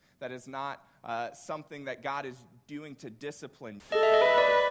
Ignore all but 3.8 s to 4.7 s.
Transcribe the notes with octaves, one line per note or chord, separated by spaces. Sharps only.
A4 D#5
E5
D#5
B4
D5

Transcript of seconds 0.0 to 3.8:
That is not uh, something that God is doing to discipline